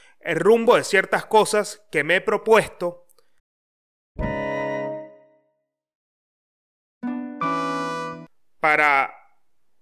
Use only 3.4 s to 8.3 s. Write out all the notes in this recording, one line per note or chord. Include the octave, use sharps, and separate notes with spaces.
C#3 G#3 D#4 F4 B4 D5 A#5
B3 D4
E3 C#4 B4 D6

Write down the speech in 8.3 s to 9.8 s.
para,